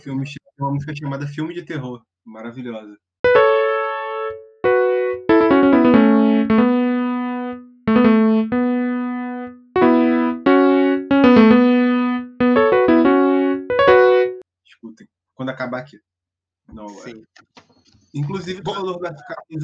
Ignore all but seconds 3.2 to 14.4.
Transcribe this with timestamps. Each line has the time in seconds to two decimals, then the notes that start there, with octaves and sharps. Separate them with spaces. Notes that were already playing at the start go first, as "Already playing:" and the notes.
3.24 B4
3.35 A4 C#5
4.64 F#4 B4
5.29 E4 A4
5.41 E4
5.51 C#4 F#4
5.63 C#4
5.73 B3 E4
5.85 B3
5.94 A3 C#4
6.50 A3
6.58 B3
7.87 A3
7.96 B3
8.04 A3
8.52 B3
9.76 F#4
9.81 B3 E4
10.46 C#4 F#4
11.11 C#4
11.24 B3
11.36 A3
11.51 B3
12.40 B3
12.56 A4 C#5
12.72 F#4 B4
12.88 B3 E4
13.05 C#4 F#4
13.70 B4
13.79 C#5
13.88 F#4 B4